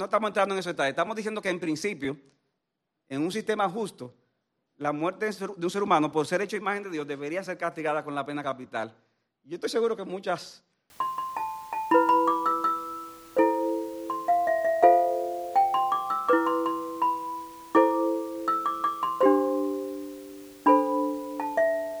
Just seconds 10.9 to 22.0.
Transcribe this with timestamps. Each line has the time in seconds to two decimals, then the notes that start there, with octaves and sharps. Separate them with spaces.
11.00 C6
11.18 C6
11.37 A5
11.73 A5
11.91 E4 B4 B5
12.09 B5
12.28 D6
12.46 E6
12.64 E6
13.37 E4 A4 C5
14.10 C6
14.28 F5
14.47 E5
14.65 E5
14.83 F4 A4 C5 F5
15.56 G5
15.74 C6
15.92 D6
16.10 E6
16.28 E4 B4 D6
16.47 C6
16.66 C6
17.02 B5
17.75 E4 A4 C5 D6
18.48 E6
18.66 D6
18.84 D6
19.03 C6
19.21 D4 G4 C5 C6
20.66 D4 A4 C5 B5
21.40 A5
21.57 E5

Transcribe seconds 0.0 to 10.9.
estamos entrando en eso. Estamos diciendo que en principio, en un sistema justo, la muerte de un ser humano por ser hecho imagen de Dios debería ser castigada con la pena capital. Yo estoy seguro que muchas